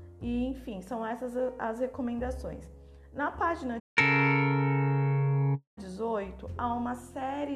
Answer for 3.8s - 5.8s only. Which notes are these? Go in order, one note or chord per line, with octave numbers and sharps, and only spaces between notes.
C#3 A4 A#4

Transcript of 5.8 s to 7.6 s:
18, há uma série